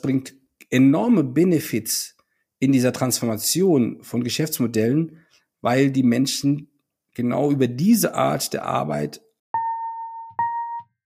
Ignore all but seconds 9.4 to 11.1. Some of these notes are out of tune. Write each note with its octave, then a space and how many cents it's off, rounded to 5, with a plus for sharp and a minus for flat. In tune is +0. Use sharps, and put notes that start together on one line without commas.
A#5 -40
A#5 +5